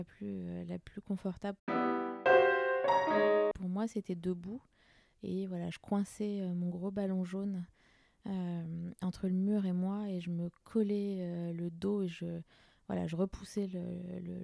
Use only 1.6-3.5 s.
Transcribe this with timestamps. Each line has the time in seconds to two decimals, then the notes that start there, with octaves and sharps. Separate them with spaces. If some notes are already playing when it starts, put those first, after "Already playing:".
1.68 G3 B3 E4
2.26 F#4 G4 C5 F5
2.84 C#5 A#5
3.07 G#3 D#4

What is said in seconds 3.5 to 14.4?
pour moi, c'était debout. Et voilà, je coinçais mon gros ballon jaune entre le mur et moi, et je me collais le dos et je, voilà, je repoussais le,